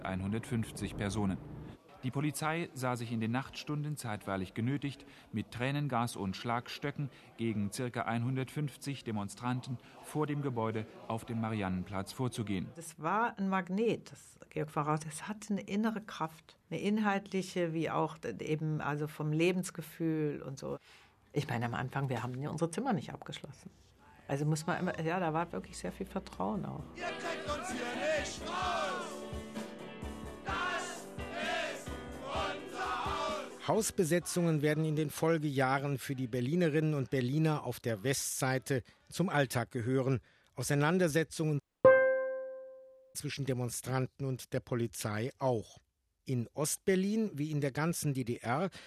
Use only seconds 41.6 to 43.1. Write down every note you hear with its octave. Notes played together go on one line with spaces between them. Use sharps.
C5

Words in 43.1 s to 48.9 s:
zwischen Demonstranten und der Polizei auch. In Ostberlin wie in der ganzen DDR